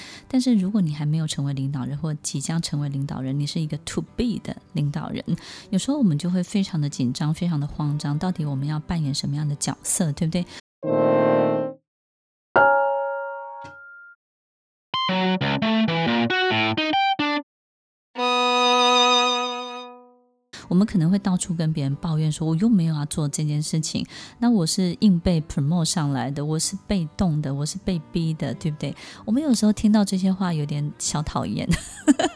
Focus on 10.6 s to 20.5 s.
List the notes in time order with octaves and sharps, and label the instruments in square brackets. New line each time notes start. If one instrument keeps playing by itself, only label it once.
[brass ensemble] A#2 D#3 A3 C4 D4 C5
[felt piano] C#5 G#5 A#5 F6
[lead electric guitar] C6
F#3
C#2
A3
E3
A#2
F#4
A2
D#4
G5
D4
[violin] B3 D#6